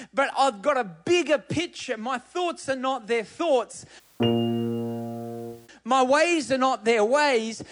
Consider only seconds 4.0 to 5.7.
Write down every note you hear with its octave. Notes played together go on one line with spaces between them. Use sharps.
A#2 A#4 F7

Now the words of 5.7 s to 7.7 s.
My ways are not their ways.